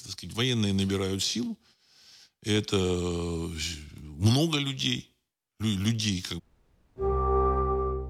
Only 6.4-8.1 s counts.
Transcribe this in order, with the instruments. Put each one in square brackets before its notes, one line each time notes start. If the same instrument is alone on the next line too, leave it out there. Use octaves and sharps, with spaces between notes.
[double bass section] C2 [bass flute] G4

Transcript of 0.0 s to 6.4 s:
так сказать, военные набирают силу, это много людей, людей как